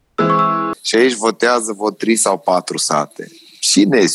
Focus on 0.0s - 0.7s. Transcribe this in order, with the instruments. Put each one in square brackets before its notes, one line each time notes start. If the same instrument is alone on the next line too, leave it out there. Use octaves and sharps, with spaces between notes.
[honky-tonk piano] E3 G#3 C4 [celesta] E6
[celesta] C#6
E6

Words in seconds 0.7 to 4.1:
și aici votează vot trei sau patru sate. Cine